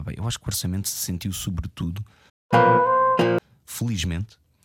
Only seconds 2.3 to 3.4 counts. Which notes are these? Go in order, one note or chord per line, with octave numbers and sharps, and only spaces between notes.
B1 A#2 F3 A#3 B4
C5
A#2 F3 A#3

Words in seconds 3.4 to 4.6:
felizmente,